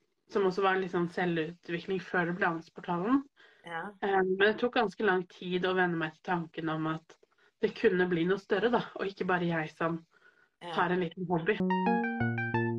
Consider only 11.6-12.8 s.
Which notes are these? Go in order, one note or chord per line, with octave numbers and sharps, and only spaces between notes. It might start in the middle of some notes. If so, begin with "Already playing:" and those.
Already playing: F#3
A#5
A#3 G#5
G5
A#2 F#5
G5
A#2 A5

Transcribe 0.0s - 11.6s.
Som også var litt sånn selvutvikling før Angstportalen. Ja. Um, men det tok ganske lang tid å venne meg til tanken om at det kunne bli noe større, da. Og ikke bare jeg som Har en liten hobby.